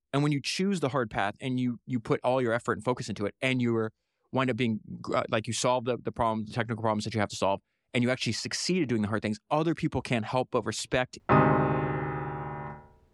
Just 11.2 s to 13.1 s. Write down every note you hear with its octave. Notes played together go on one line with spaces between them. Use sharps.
D2 G#2 C3 D#3 D#6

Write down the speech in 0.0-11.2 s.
And when you choose the hard path and you you put all your effort and focus into it and you wind up being uh, like you solve the, the problems, the technical problems that you have to solve, and you actually succeed at doing the hard things, other people can't help but respect